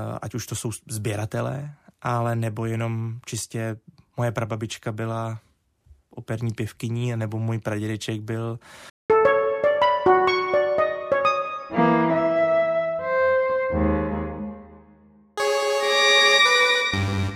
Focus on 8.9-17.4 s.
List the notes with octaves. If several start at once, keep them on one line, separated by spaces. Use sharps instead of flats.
A4
C#5
D5
B5
F#4
C#6
D5
D#5
C#5
D#6
E3 A#3
E5
C5
D#2 G#3
G#4 C#5
D6 A#6
B4
G2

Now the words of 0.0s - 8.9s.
ať už to jsou sběratelé, ale nebo jenom čistě moje prababička byla operní pěvkyní, nebo můj pradědeček byl